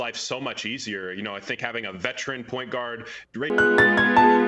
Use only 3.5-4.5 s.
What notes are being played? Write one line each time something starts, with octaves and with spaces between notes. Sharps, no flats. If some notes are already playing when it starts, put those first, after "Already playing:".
Already playing: G#3 B3 F4 G#4
F#6
A6
G#6
A5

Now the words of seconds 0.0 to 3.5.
life so much easier. You know, I think having a veteran point guard, Ray